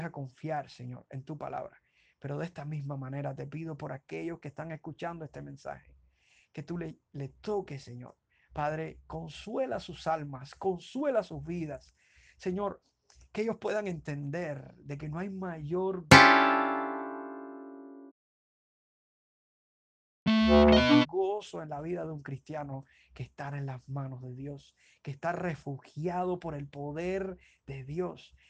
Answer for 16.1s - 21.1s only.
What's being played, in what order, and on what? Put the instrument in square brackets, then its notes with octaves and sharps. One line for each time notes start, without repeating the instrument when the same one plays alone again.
[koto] C#4 D4 E4 F4 G4 A4
[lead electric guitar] A3
[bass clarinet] D2
[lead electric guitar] B3 D#5
[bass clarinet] D4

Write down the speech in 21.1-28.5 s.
gozo en la vida de un cristiano que estar en las manos de Dios, que estar refugiado por el poder de Dios.